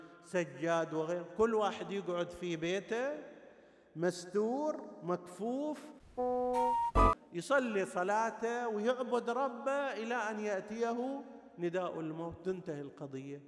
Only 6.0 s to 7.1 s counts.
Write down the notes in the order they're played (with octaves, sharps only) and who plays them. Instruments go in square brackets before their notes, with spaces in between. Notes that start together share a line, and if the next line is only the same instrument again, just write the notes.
[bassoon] B3
[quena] A#5
[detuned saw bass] F#1 [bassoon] A3 [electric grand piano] E5 B5 D#6 [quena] D6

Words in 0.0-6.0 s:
السجاد وغيره كل واحد يقعد في بيته مستور مكفوف